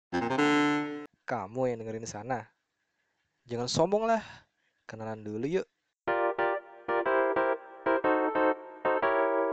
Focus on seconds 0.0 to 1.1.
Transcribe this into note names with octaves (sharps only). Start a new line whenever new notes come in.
F2
A#2
C3
D3